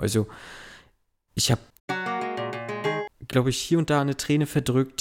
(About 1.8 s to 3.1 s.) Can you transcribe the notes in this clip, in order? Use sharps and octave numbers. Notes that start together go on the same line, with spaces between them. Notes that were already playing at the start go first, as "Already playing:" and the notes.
F#3 F#4
A#3
G#3
A#2
A#2
G#3
D#3 G#4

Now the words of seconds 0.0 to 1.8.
Also, ich habe,